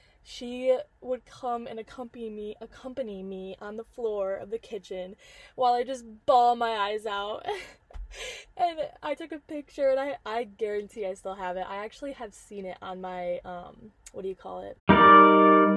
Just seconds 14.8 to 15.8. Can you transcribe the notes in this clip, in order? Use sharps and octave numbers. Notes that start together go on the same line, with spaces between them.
G3 D#4 A#4 D5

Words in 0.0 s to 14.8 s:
she would come and accompany me accompany me on the floor of the kitchen while I just bawl my eyes out. and I took a picture and I, I guarantee I still have it. I actually have seen it on my um what do you call it?